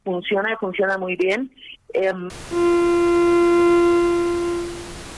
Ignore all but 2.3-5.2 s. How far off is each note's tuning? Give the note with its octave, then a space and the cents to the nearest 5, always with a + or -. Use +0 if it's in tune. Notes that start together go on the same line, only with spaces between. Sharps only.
F4 -20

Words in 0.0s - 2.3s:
funciona y funciona muy bien. Eh,